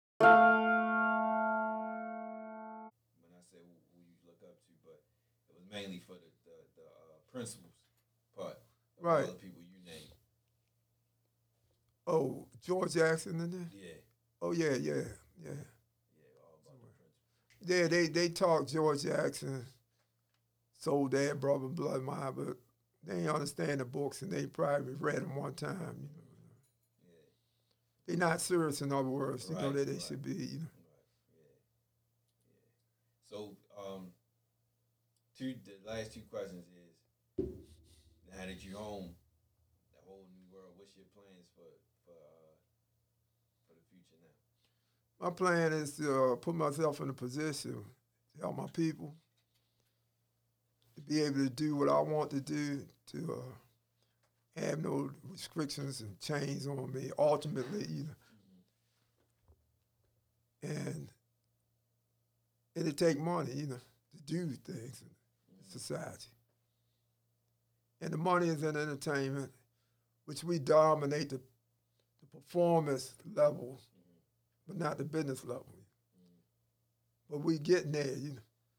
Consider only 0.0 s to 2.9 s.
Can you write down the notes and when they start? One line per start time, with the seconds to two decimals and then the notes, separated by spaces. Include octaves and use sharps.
0.20 A3 F5